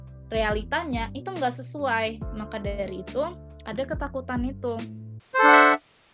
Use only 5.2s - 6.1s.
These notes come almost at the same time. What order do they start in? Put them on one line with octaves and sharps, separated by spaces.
C5 A4 D4 F#5 E5